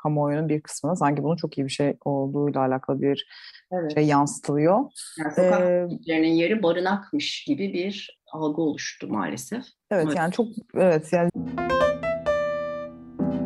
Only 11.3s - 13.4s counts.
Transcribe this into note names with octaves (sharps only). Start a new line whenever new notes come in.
E2 C3 E3 A#3
F4
C5
D5
E5
D5
E2 C3 E3 G3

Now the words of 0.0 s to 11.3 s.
kamuoyunun bir kısmına sanki bunun çok iyi bir şey olduğuyla alakalı bir evet. şey yansıtılıyor. Yani sokak ee, yeri barınakmış gibi bir algı oluştu maalesef. Evet, evet yani çok evet yani